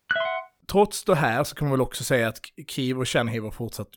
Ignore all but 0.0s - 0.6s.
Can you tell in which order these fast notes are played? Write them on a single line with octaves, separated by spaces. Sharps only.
F#6 E5 C6 F#5